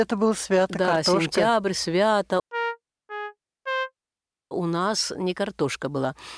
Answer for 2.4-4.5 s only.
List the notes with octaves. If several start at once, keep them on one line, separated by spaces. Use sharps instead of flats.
A#4
G#4
C5